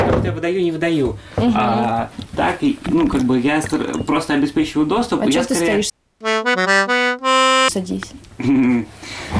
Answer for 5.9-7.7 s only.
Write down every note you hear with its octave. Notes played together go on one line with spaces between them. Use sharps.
A3
B3
F#3
G3
B3
C4